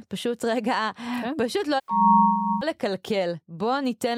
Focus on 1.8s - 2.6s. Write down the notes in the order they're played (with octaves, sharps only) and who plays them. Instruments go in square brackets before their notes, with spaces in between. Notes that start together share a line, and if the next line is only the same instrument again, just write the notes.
[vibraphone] F#3 G#3 A#5 C#6